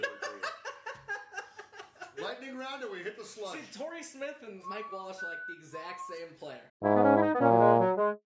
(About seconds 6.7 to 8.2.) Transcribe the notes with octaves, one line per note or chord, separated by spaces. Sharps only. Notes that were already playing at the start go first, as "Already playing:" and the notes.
G#2 E4
B3
C#4
E4
D#4
B3
A#2 C#4
F#3
G#3
F#3
G#3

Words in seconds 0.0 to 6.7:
What I'm taking. Lightning round, and we hit the sludge. See, Torrey Smith and Mike Wallace are like the exact same player.